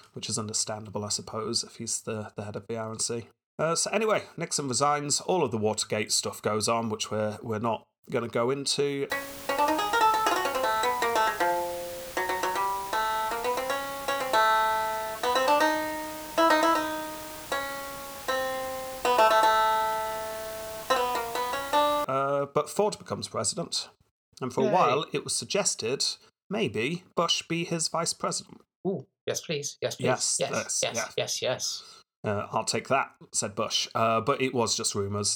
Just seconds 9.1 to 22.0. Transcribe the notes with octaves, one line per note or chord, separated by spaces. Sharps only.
C#4
C#4
D4
D#4
G#4
A#4
A4
A4
G#4
F4
F#4
C#4
C4
A3
B3
A#3
A3
G#3
F3
F#3
F#3
F#3
G3
A3
A#3
B3
C4
C#4
C#4
C4
A3
B3
C4
D4
D#4
E4
D#4
E4
D#4
C#4
C4
B3
A3
A3
A3
C4
B3
A#3
B3
C#4
D4